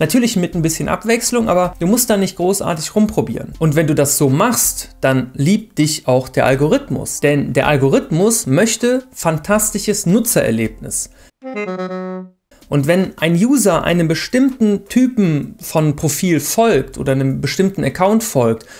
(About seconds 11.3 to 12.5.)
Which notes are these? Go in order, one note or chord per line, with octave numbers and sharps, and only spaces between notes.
C4
G#3
F#3
F#3
F#3